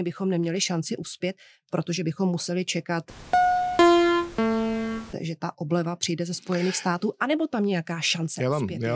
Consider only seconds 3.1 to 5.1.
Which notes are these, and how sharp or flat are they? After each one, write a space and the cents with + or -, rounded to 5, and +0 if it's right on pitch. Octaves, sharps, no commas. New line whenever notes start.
F#5 -40
F4 -25
A3 +25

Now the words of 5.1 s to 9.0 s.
že ta obleva přijde ze Spojených států, anebo tam nějaká šance já vám, uspět. Já